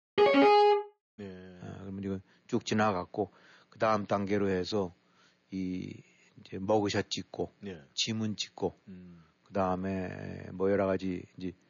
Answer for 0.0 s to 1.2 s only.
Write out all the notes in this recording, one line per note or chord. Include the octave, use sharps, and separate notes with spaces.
G#4
C#5
C#4
G#4